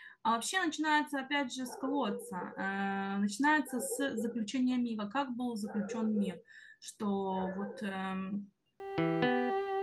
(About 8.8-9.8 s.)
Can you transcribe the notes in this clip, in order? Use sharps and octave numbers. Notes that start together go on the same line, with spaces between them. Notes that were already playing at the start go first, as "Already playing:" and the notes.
Already playing: G4
E3
B3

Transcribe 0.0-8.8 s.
а вообще начинается, опять же, с колодца. Э, начинается с заключения мира. Как был заключен мир? Что вот э,